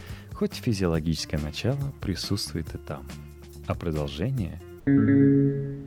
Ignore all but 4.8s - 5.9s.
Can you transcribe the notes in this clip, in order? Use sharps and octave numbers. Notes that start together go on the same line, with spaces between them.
C#3
A2
C#3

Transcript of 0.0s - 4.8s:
хоть физиологическое начало присутствует и там. А продолжение—